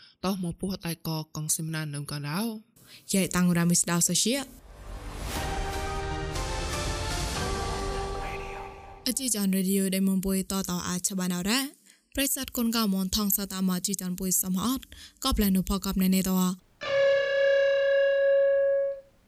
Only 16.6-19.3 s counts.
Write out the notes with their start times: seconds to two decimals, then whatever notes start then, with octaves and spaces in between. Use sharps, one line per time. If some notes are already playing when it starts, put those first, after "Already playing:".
16.83 C#5 D5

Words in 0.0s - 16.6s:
tao mo pu tai ko kong simnan nung kan dao ရဲ့တန်ဂရာမអជីចានរ៉ាឌីយ៉ូដែលមិនពួយតតអាចឆបានអរ៉ាប្រិស័តគុនកោមនថងសតាមកជីចានពួយសមអត់ក៏ប្លែនុផកបណេនេត